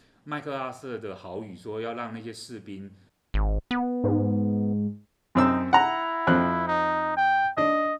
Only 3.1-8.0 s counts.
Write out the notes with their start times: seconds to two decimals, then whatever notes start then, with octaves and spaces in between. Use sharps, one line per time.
3.34 G#1
3.71 B3
4.04 G#2
5.35 F#2 C4 D#4 E6
5.73 E4 F#5 A#5
6.27 F2 C4 F#6
6.68 D#4
7.17 G5
7.57 D4 D#5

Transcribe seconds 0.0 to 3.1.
麦克阿瑟的豪语说要让那些士兵